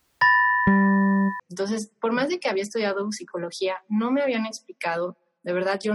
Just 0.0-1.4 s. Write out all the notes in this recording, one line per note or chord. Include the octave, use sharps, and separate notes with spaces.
B5 A6 A#6
G3